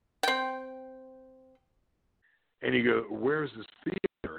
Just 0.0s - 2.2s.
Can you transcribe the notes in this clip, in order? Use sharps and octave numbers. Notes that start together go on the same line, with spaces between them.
C4 G5